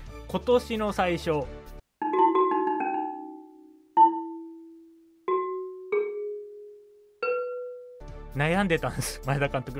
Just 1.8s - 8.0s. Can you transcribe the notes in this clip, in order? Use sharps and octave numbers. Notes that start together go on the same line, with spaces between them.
D#4
F#4
E4
F#4
D#4
D#4
C#4
D#4
E4
F#4
G#4
B4